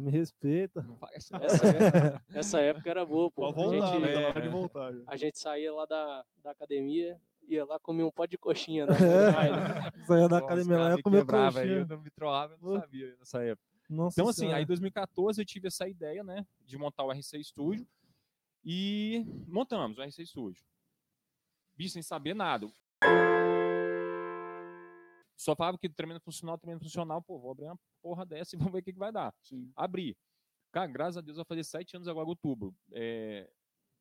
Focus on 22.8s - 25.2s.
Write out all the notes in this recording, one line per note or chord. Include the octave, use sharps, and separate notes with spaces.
F3 A4 C5 B5 G#6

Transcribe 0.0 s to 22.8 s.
Me respeita. Essa, época, essa época era boa, pô. Voltar, a, gente, né? é, voltar, a gente saía lá da, da academia, ia lá comer um pó de coxinha. Né? Saía da academia lá, ia comer coxinha. Aí, eu não me troava, eu não sabia nessa época. Nossa então, assim, senhora. aí em 2014 eu tive essa ideia, né, de montar o RC Studio. E montamos o RC Studio. Bicho, sem saber nada.